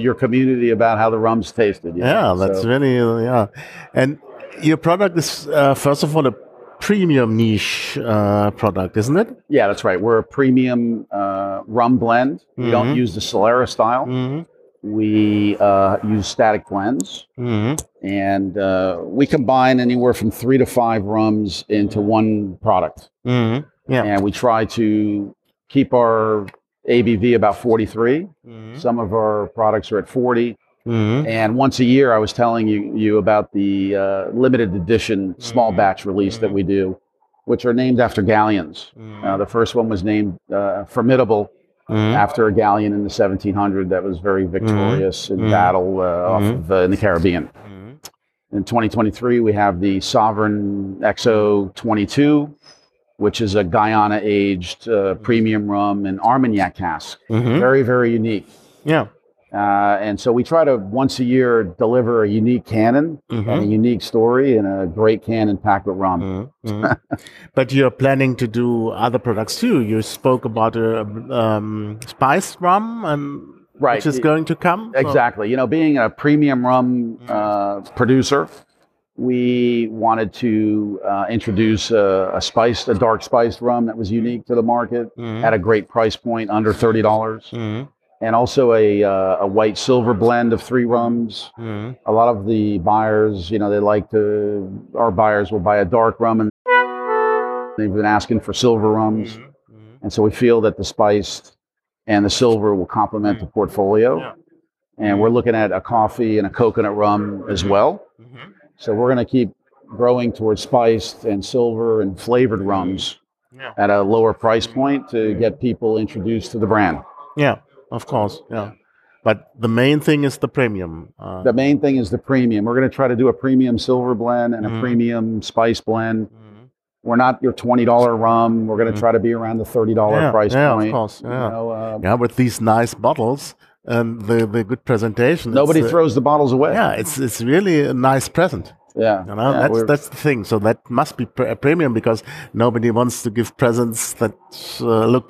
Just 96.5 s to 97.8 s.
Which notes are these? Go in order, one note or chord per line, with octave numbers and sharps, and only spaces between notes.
B3 F#4 B4
A4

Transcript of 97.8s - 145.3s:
they've been asking for silver rums, Mhm. and so we feel that the spiced and the silver will complement the portfolio. Yeah. And we're looking at a coffee and a coconut rum as well. So we're going to keep growing towards spiced and silver and flavored rums Yeah. at a lower price point to get people introduced to the brand. Yeah, of course. Yeah. But the main thing is the premium. Uh, The main thing is the premium. We're going to try to do a premium silver blend and a Mhm. premium spice blend. Mhm. We're not your $20 rum. We're going to Mhm. try to be around the $30 yeah, price yeah, point. of course. You Yeah. know, uh, yeah, with these nice bottles and the, the good presentation. nobody uh, throws the bottles away. Yeah, it's it's really a nice present. Yeah. You know, Yeah, that's that's the thing. So that must be pr- a premium because nobody wants to give presents that uh, look